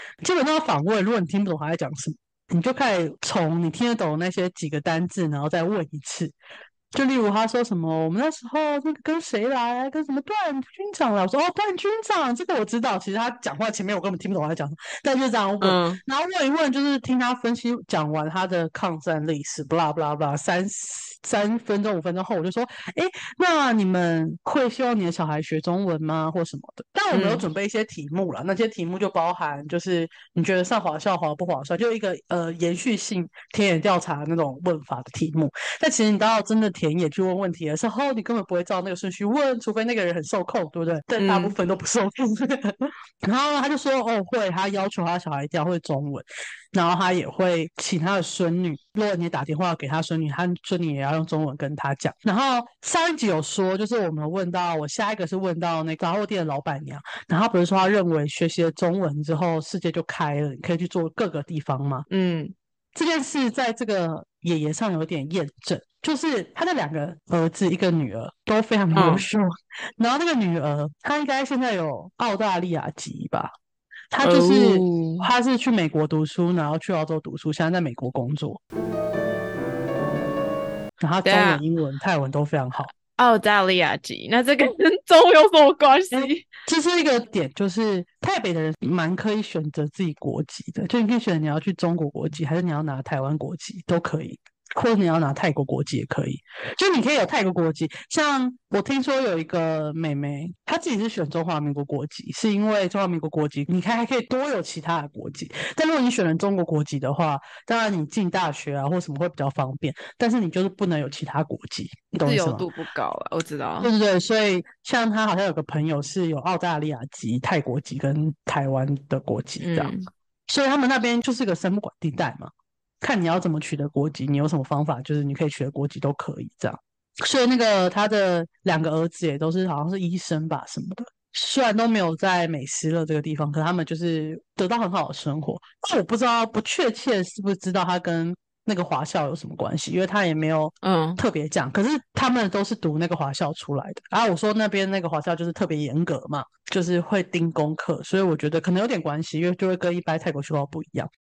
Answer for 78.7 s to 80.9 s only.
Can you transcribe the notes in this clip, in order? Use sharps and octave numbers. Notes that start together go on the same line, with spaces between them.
A2 F3 A3
D#5
A2 F#3 A3 D5
C#2 C3 E3
C#5
D#2 D3 F#3 A3 D5
C#5
G#2 D#3 G#3 C#5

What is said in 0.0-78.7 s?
基本上访问，如果你听不懂他在讲什么，你就可以从你听得懂那些几个单字，然后再问一次。就例如他说什么，我们那时候那个跟谁来，跟什么段军长来，我说哦段军长，这个我知道。其实他讲话前面我根本听不懂他在讲什么，但就这样问，然后问一问，就是听他分析讲完他的抗战历史，不啦不啦不啦，三三分钟五分钟后，我就说，哎，那你们会希望你的小孩学中文吗，或什么的？但我没有准备一些题目了，那些题目就包含就是你觉得上华校划不划算，就一个呃延续性田野调查那种问法的题目。但其实你知道真的。田野去问问题的时候，你根本不会照那个顺序问，除非那个人很受控，对不对？但大部分都不受控。然后他就说：“哦，会。”他要求他小孩一定要会中文，然后他也会请他的孙女，如果你打电话给他孙女，他孙女也要用中文跟他讲。然后上一集有说，就是我们问到我下一个是问到那个杂货店的老板娘，然后不是说他认为学习了中文之后，世界就开了，你可以去做各个地方吗？嗯，这件事在这个爷爷上有点验证。就是他的两个儿子，一个女儿都非常优秀。然后那个女儿，她应该现在有澳大利亚籍吧？她就是他是去美国读书，然后去澳洲读书，现在在美国工作。